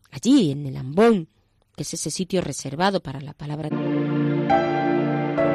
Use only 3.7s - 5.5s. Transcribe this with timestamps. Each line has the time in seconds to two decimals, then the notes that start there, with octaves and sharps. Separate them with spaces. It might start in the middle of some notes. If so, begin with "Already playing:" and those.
Already playing: D3 F3 A#3 D4 F4
4.50 E5 G5
5.37 C#5 E5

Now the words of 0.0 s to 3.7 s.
allí en el ambón, que es ese sitio reservado para la palabra